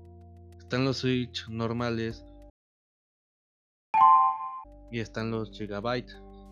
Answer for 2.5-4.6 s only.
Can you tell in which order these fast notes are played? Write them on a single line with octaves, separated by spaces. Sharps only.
A5 G5 C6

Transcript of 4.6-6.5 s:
y están los gigabyte.